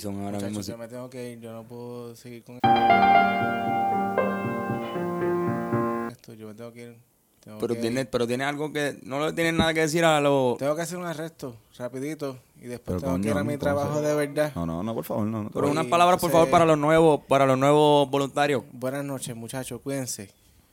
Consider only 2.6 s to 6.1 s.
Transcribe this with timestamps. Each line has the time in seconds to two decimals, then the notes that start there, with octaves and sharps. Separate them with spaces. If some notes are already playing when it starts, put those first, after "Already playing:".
2.64 A#2 G5
2.76 G5
2.89 G3 F5
3.02 G5
3.15 G3 F5
3.41 A#2
3.67 A#2
3.92 G3
4.18 G3 C5
4.44 A#2
4.69 A#2
4.95 F3
5.21 F3
5.47 A#2
5.72 A#2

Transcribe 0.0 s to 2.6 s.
son ahora Muchachos, mismo. yo me tengo que ir, yo no puedo seguir con